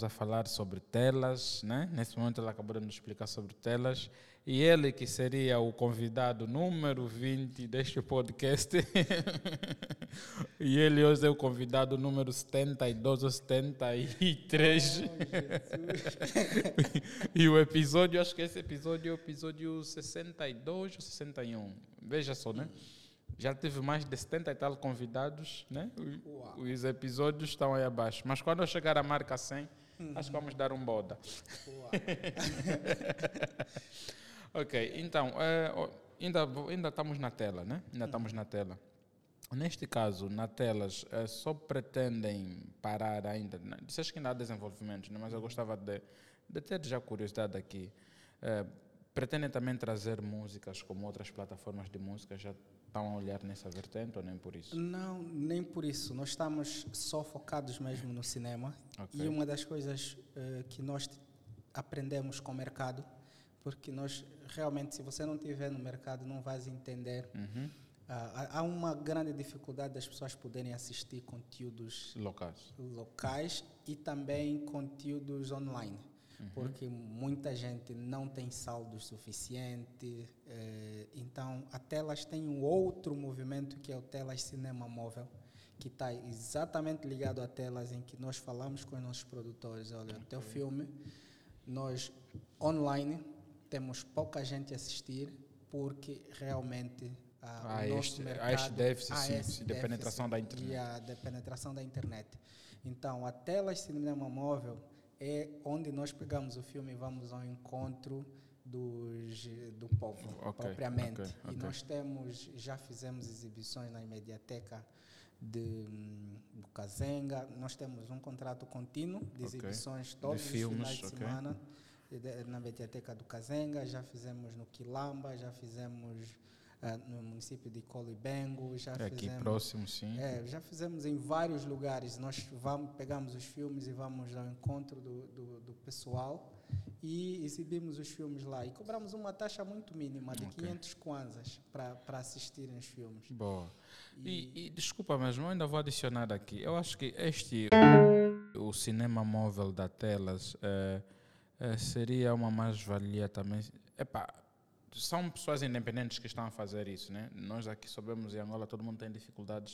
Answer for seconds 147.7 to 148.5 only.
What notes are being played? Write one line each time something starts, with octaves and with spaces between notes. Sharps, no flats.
A3
D3
G#3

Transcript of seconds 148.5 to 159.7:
o cinema móvel da Telas, eh, eh, seria uma mais-valia também. Epá, são pessoas independentes que estão a fazer isso, né? Nós aqui sabemos em Angola todo mundo tem dificuldades